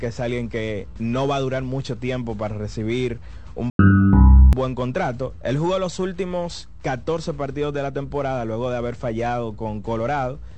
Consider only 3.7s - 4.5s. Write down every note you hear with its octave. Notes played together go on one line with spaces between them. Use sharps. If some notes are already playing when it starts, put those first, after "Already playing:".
G2
C2